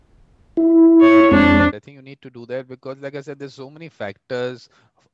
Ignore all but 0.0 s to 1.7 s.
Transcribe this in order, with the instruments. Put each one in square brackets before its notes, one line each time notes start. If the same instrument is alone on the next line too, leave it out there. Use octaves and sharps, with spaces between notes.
[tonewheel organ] E4
[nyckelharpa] C#5
[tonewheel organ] F2 G#3 C4 [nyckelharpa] D4